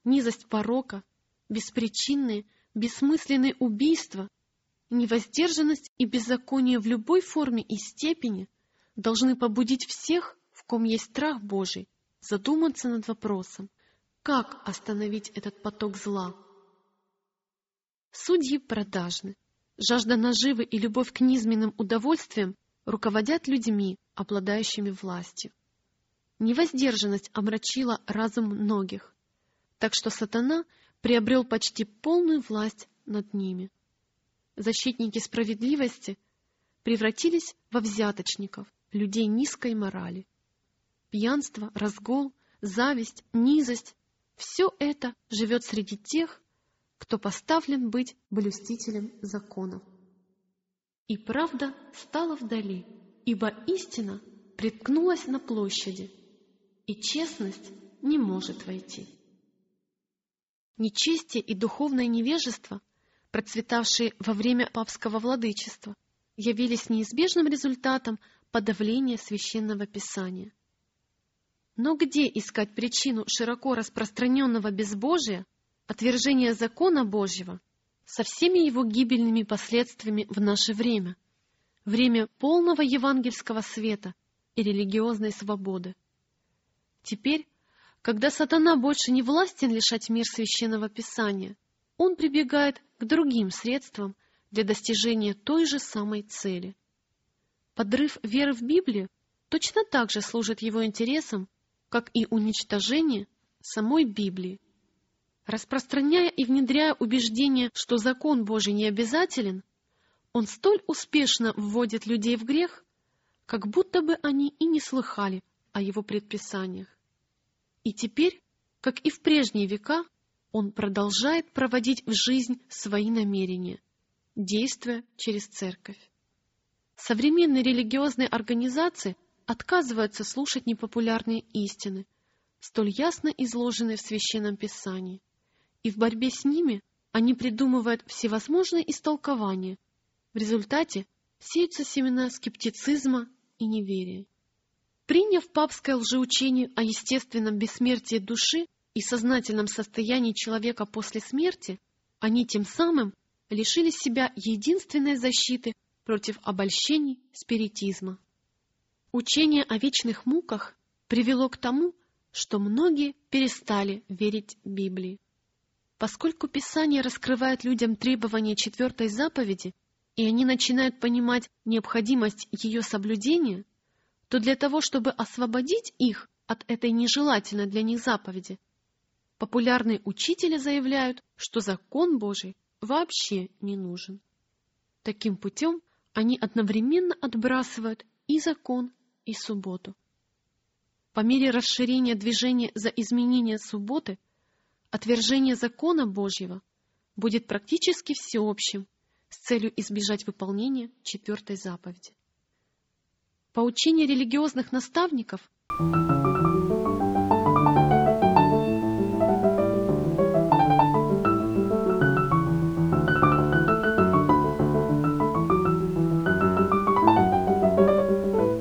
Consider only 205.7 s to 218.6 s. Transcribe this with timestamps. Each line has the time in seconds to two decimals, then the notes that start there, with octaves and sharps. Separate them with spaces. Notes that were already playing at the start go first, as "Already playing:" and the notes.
Already playing: D6
205.79 E2
205.93 E2 E6
206.09 C#3 E6
206.25 F#3 D6
206.35 E2 E6
206.45 D6
206.54 F#3
206.70 A3
206.85 G2 C#6
207.00 G2 G5
207.15 G2 G5
207.30 A3 A5
207.45 D3 B5
207.56 D3 D6
207.66 A5
207.76 D2 G5
207.91 A3 F#5
208.06 A3 E5
208.22 F#2 G5
208.36 D3 A5
208.52 A3
208.67 A2
208.82 A2
208.98 G3
209.13 A2
209.20 E5
209.28 G3 F#5
209.43 G3 E5
209.58 A2 D5
209.73 G3
209.88 D2
210.04 E3
210.18 G3 C#5
210.34 E3 E5
210.50 D3 A5
210.59 G5
210.65 D3
210.70 G5
210.79 D3 A5
210.94 A3 B5
211.10 G3
211.25 A2 E6
211.40 A2
211.56 G3
211.70 A3
211.86 F#3 E6
212.01 C#3 F#6
212.16 C#3 E6
212.31 E2 C#6
212.46 E2
212.62 E2
212.77 E2
212.92 D2 E6
213.08 D2 F#6
213.16 E6
213.22 D2 D6
213.32 E6
213.38 D2
213.52 E3 F#6
213.67 A3 E6
213.83 A3 F#6
213.98 F#2 E6
214.13 D3 C#6
214.29 D2 B5
214.44 A3
214.59 D2
214.74 A3
214.89 D3
215.04 D3 E6
215.20 A3 B5
215.35 E2 C#6
215.50 F#3 D6
215.65 E2 E6
215.80 F#3
215.96 E3
216.11 E3
216.26 F#2 F#6
216.41 F#2 E6
216.57 G3 E6
216.72 G3 D6
216.87 G3 C#6
216.96 B5
217.02 A2
217.07 A5
217.16 F#2 F#5
217.32 F#2 G5
217.47 G3 F#5
217.62 F#2 E5
217.77 G3 C#5
217.88 D5
217.93 G3
217.98 C#5
218.08 G3
218.24 G3
218.33 A4
218.38 A2 B4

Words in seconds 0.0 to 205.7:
Низость порока, беспричинные, бессмысленные убийства, невоздержанность и беззаконие в любой форме и степени должны побудить всех в ком есть страх Божий, задуматься над вопросом, как остановить этот поток зла. Судьи продажны. Жажда наживы и любовь к низменным удовольствиям руководят людьми, обладающими властью. Невоздержанность омрачила разум многих, так что сатана приобрел почти полную власть над ними. Защитники справедливости превратились во взяточников, людей низкой морали пьянство, разгул, зависть, низость— все это живет среди тех, кто поставлен быть блюстителем законов. И правда стала вдали, ибо истина приткнулась на площади, и честность не может войти. Нечестие и духовное невежество, процветавшие во время папского владычества, явились неизбежным результатом подавления священного писания– но где искать причину широко распространенного безбожия, отвержения закона Божьего, со всеми его гибельными последствиями в наше время, время полного евангельского света и религиозной свободы? Теперь, когда сатана больше не властен лишать мир священного писания, он прибегает к другим средствам для достижения той же самой цели. Подрыв веры в Библию точно так же служит его интересам, как и уничтожение самой Библии. Распространяя и внедряя убеждение, что закон Божий не обязателен, он столь успешно вводит людей в грех, как будто бы они и не слыхали о его предписаниях. И теперь, как и в прежние века, он продолжает проводить в жизнь свои намерения, действуя через церковь. Современные религиозные организации отказываются слушать непопулярные истины, столь ясно изложенные в Священном Писании, и в борьбе с ними они придумывают всевозможные истолкования. В результате сеются семена скептицизма и неверия. Приняв папское лжеучение о естественном бессмертии души и сознательном состоянии человека после смерти, они тем самым лишили себя единственной защиты против обольщений спиритизма. Учение о вечных муках привело к тому, что многие перестали верить Библии. Поскольку Писание раскрывает людям требования четвертой заповеди, и они начинают понимать необходимость ее соблюдения, то для того, чтобы освободить их от этой нежелательной для них заповеди, популярные учители заявляют, что закон Божий вообще не нужен. Таким путем они одновременно отбрасывают и закон, и субботу. По мере расширения движения за изменение субботы, отвержение закона Божьего будет практически всеобщим с целью избежать выполнения четвертой заповеди. Поучения религиозных наставников